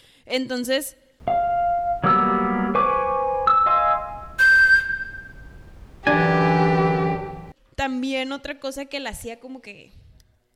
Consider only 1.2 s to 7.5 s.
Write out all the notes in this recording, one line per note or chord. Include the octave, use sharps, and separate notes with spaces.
F5
F#3 G3 A#3 B3 E6
B4 C5 G#5 C#6 D6
E6
D#5 F5 G#5 C6 E6
G6
F#2 D3 E3 D4 G4 G#5